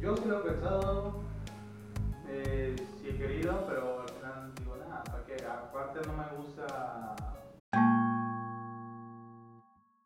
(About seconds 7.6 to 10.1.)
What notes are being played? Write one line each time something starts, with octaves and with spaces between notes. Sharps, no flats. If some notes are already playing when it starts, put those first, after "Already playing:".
A#2 G#3 A#3 G5 C#6 G#6